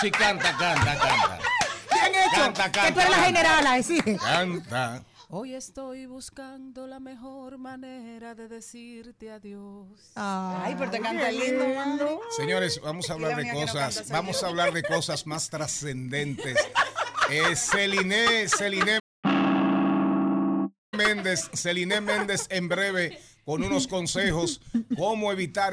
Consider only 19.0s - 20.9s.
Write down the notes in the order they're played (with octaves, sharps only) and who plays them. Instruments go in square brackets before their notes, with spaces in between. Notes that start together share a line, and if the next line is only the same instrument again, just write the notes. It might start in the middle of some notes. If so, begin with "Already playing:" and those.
[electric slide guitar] G3 C#4 D#4 E4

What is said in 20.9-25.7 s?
Méndez, Celine Méndez en breve con unos consejos cómo evitar